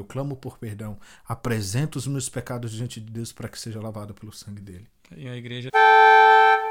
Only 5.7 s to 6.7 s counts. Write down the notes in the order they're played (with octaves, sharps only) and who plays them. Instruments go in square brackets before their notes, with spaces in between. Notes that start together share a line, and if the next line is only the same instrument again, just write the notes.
[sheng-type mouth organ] A4 G5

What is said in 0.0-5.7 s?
clamo por perdão, apresento os meus pecados diante de Deus para que seja lavado pelo sangue dele. E a igreja